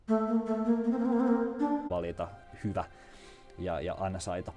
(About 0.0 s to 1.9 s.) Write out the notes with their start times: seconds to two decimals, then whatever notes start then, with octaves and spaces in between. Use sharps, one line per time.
0.08 A3
0.27 A#3
0.46 A3
0.65 A#3
0.84 A#3
0.91 C4
0.99 A#3
1.05 C4
1.12 A#3
1.20 C4
1.27 A#3
1.60 D4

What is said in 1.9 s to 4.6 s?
valita hyvä ja, ja ansaita